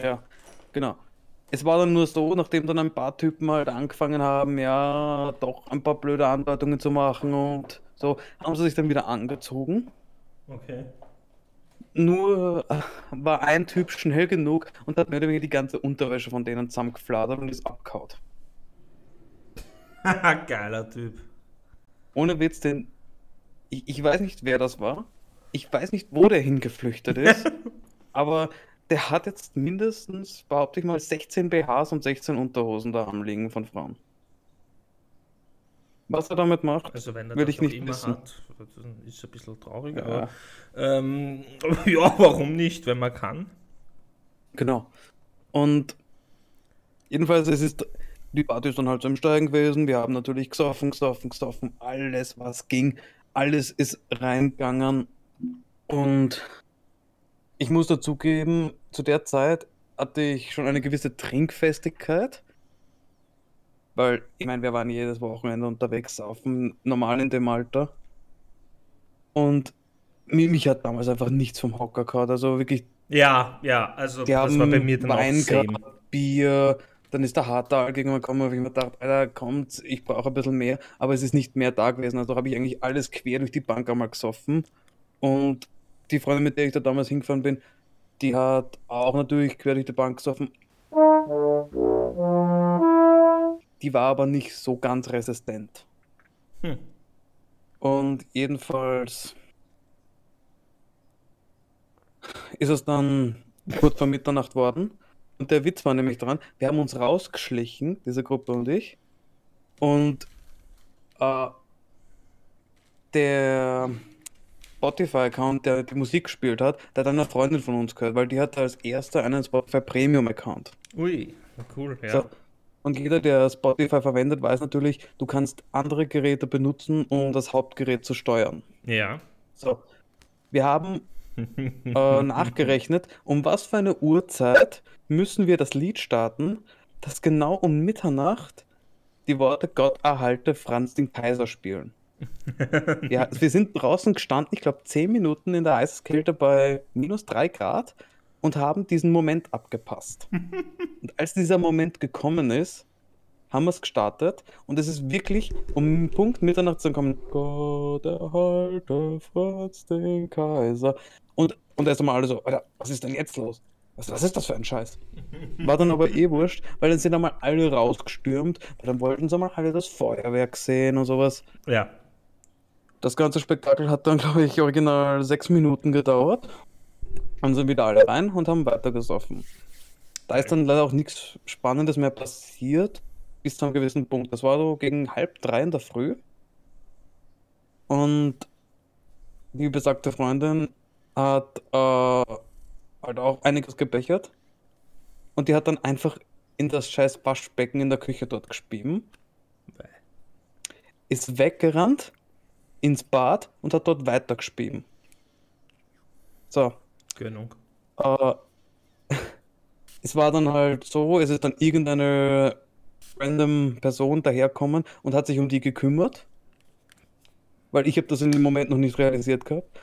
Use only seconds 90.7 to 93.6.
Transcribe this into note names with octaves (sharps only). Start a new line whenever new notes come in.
D#4
D3
B1
F3
E4